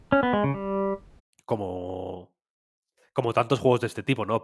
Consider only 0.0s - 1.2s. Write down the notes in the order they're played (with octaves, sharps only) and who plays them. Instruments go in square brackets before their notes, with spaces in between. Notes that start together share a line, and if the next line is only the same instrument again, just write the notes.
[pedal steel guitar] C#4
B3
G#3
C#3
G3